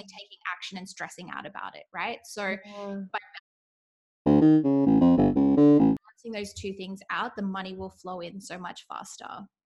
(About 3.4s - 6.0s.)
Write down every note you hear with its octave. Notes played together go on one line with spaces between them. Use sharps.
D2
D#3
C#3
A1
F2
G1
C#2
D3
A1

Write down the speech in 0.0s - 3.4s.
taking action and stressing out about it right so mm. by